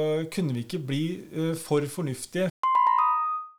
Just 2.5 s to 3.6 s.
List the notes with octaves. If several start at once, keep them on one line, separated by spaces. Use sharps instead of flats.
C6
B5
A#5
D#6